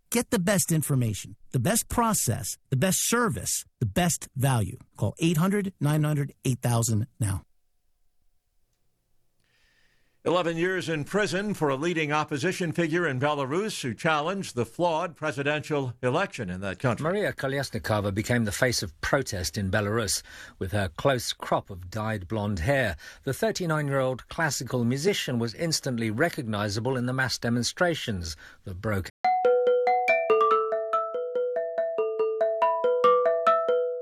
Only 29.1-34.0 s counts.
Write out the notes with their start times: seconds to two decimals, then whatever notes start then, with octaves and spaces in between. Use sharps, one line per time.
29.24 F#5
29.45 B4
29.67 B4
29.87 F#5
30.08 E5 D7
30.30 A4
30.41 D6
30.51 A4 E6
30.72 E5
30.93 E5 E6
31.14 B4
31.35 B4
31.56 E5
31.78 E5
31.98 A4
32.19 A4
32.41 E5
32.62 E5 B5
32.84 B4
33.04 B4 D6
33.26 E5
33.47 E5 E6
33.69 B4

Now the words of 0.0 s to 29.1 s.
Get the best information, the best process, the best service, the best value. Call 800 900 8000 now. 11 years in prison for a leading opposition figure in Belarus who challenged the flawed presidential election in that country. Maria Kolesnikova became the face of protest in Belarus with her close crop of dyed blonde hair. The 39 year old classical musician was instantly recognizable in the mass demonstrations that broke